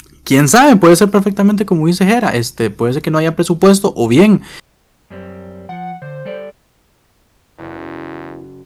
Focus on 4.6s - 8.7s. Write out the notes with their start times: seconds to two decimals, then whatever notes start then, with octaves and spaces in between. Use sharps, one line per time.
5.10 F#2 G3 C4
5.69 F3 F#5
6.02 D3 C5
6.25 G3 A4 D5
7.59 F#1 E2 E4 F#5